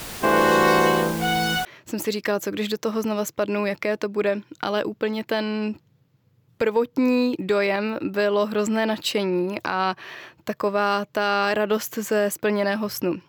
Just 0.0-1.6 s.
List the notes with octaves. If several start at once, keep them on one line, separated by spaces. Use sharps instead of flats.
G2 E3 A3 F#4 C5
F#5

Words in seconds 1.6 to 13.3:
jsem si říkala, co když do toho znova spadnu, jaké to bude, ale úplně ten prvotní dojem bylo hrozné nadšení a taková ta radost ze splněného snu.